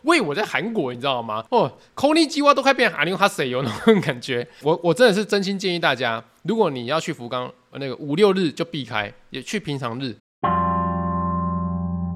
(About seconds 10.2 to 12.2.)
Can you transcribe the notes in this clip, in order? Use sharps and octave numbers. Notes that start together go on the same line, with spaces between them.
F2 F#3 G3 F4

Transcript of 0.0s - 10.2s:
喂，我在韩国，你知道吗？哦，こんにちは都快变阿牛哈谁有那种感觉。我我真的是真心建议大家。如果你要去福冈，那个五六日就避开，也去平常日。